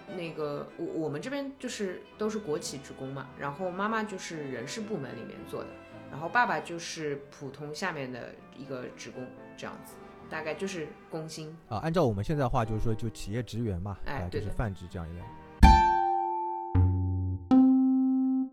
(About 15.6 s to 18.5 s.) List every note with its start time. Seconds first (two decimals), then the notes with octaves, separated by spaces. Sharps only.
15.63 F4 G5 A5
16.75 F#2
17.51 C4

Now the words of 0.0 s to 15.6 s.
那个我我们这边就是都是国企职工嘛，然后妈妈就是人事部门里面做的，然后爸爸就是普通下面的一个职工这样子，大概就是工薪啊。按照我们现在话就是说就企业职员嘛，哎，就是泛指这样一类。